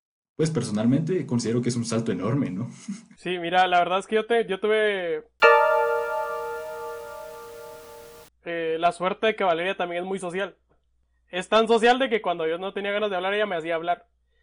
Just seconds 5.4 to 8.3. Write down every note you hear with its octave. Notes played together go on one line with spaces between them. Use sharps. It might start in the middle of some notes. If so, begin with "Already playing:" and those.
A#4 D5 D#5 A5 D6 F6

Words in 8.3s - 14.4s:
eh, la suerte de que Valeria también es muy social. Es tan social de que cuando yo no tenía ganas de hablar, ella me hacía hablar.